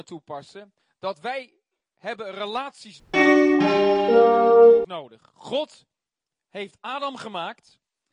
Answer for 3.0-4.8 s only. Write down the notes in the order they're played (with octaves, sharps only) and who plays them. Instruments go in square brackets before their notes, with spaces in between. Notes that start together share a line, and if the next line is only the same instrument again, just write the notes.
[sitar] D4 F#4
G3
[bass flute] A#3 [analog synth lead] A#4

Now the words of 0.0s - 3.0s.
toepassen. Dat wij hebben relaties